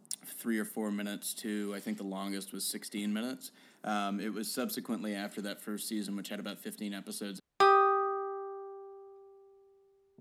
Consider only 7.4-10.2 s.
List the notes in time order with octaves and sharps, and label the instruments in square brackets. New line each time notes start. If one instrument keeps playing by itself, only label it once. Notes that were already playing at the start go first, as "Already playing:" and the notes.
[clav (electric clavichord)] G4 [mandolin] D#6